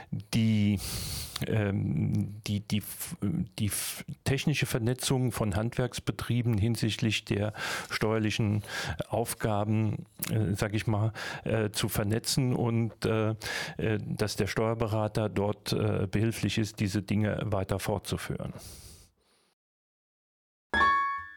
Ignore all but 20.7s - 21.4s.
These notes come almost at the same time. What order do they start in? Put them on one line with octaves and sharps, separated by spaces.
G#6 A6 C#6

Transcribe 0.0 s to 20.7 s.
die, ähm, die, die, die technische Vernetzung von Handwerksbetrieben hinsichtlich der steuerlichen Aufgaben, äh, sage ich mal, äh, zu vernetzen und äh, äh, dass der Steuerberater dort äh, behilflich ist, diese Dinge weiter fortzuführen.